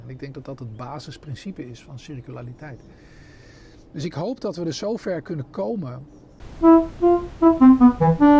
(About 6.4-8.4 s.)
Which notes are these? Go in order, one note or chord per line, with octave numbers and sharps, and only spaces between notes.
E4
F4
E4
C4
B3
E3
D4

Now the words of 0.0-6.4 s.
En ik denk dat dat het basisprincipe is van circulariteit. Dus ik hoop dat we er zover kunnen komen